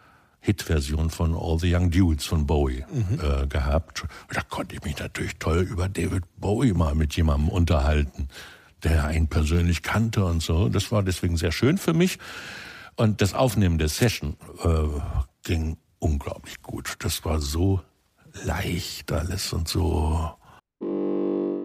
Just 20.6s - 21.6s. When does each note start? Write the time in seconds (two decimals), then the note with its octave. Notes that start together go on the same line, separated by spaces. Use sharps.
20.81 G1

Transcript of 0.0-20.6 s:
Hitversion von All the Young Dudes von Bowie mhm. äh, gehabt. Da konnte ich mich natürlich toll über David Bowie mal mit jemandem unterhalten, der ihn persönlich kannte und so. Das war deswegen sehr schön für mich. Und das Aufnehmen der Session äh, ging unglaublich gut. Das war so leicht alles und so